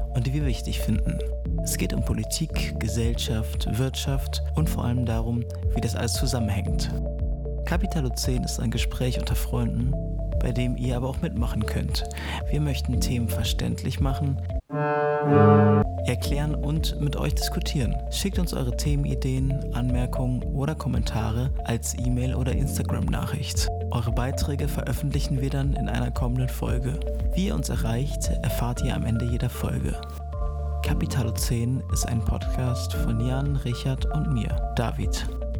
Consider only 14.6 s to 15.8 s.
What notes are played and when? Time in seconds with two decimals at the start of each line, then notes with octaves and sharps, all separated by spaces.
14.72 D3
15.26 G#2 D3